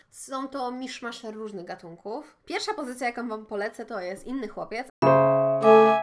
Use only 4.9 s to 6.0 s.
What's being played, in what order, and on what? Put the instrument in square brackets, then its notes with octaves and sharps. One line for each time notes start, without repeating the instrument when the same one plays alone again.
[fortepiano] C#3 C5 [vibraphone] E5
[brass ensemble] A3 [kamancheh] E5 G#5 [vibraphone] D6